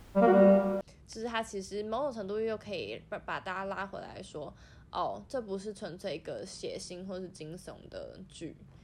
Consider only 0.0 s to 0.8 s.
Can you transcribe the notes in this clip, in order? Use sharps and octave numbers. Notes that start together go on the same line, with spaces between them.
G3
A#3
F#4
G3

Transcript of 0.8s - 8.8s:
就是它其实某种程度又可以把把大家拉回来说，哦，这不是纯粹一个血腥或是惊悚的剧。